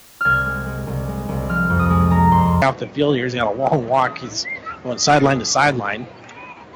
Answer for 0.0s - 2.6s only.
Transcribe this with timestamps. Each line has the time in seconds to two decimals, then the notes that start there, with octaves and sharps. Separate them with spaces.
0.21 C2 F6 G#6
0.46 G#3
0.66 G#3
0.87 C2
1.08 G#3
1.29 C2
1.49 F3 F6
1.70 F2
1.79 D#6
1.90 G#3
2.11 G#3 A#5
2.31 F2 C6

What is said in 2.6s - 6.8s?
off the field here. He's got a long walk. He's going sideline to sideline.